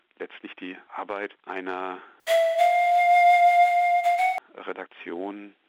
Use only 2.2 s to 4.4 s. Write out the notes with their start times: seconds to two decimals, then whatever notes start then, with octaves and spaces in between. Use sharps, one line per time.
2.28 E5
2.58 F5
4.04 F5
4.17 F#5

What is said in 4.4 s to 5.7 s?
Redaktion